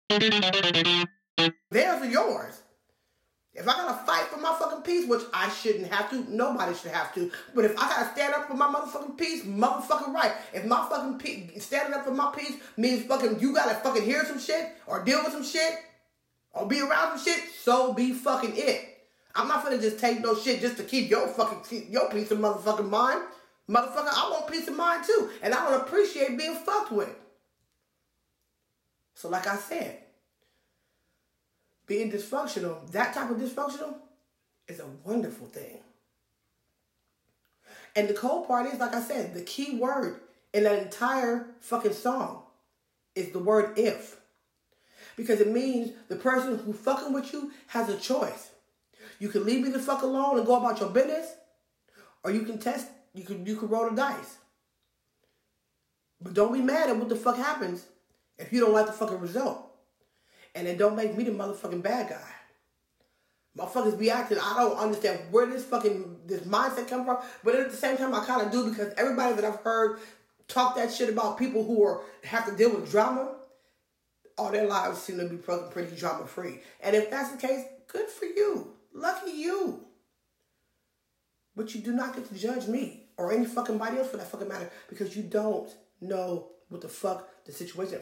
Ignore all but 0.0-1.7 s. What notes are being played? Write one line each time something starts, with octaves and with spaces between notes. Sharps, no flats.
G#3
A3
G#3
F#3
G3
F3
E3
F3
E3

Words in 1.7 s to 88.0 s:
Theirs or yours? If I gotta fight for my fucking peace, which I shouldn't have to, nobody should have to. But if I gotta stand up for my motherfucking peace, motherfucking right. If my fucking peace, standing up for my peace means fucking you gotta fucking hear some shit or deal with some shit or be around some shit, so be fucking it. I'm not gonna just take no shit just to keep your fucking your piece of motherfucking mind. Motherfucker, I want peace of mind too. And I don't appreciate being fucked with. So, like I said, being dysfunctional, that type of dysfunctional, is a wonderful thing. And the cold part is, like I said, the key word in that entire fucking song is the word if. Because it means the person who fucking with you has a choice. You can leave me the fuck alone and go about your business, or you can test you can you could roll the dice. But don't be mad at what the fuck happens if you don't like the fucking result. And then don't make me the motherfucking bad guy. Motherfuckers be acting, I don't understand where this fucking this mindset come from. But at the same time I kinda do because everybody that I've heard talk that shit about people who are have to deal with drama, all their lives seem to be pretty drama free. And if that's the case, good for you. Lucky you. But you do not get to judge me or any fucking body else for that fucking matter because you don't know what the fuck the situation.